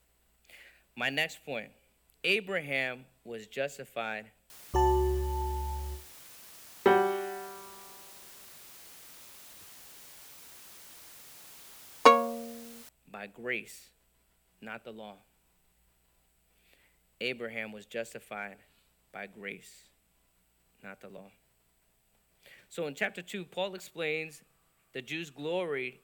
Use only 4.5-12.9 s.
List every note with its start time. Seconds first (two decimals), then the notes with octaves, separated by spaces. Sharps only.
4.74 C#2 F#4 A5
6.86 G3 F#4 F#5
12.05 A#3 C#5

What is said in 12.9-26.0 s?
by grace, not the law. Abraham was justified by grace, not the law. So in chapter 2, Paul explains the Jews glory